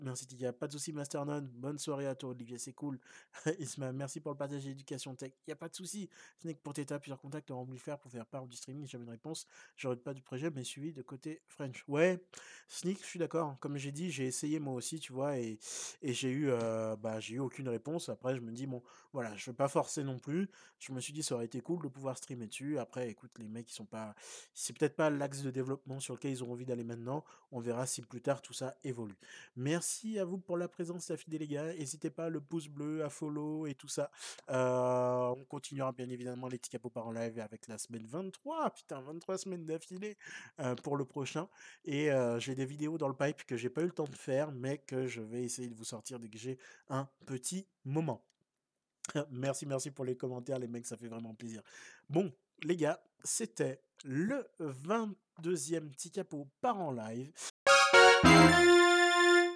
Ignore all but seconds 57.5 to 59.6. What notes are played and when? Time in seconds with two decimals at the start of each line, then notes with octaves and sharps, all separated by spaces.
57.67 C#5 G5 D#6 F6
57.93 F#4 A#4 C#5 F#5 F6
58.23 E2 C4 D#4 E4 F5 C7
58.49 F4 A6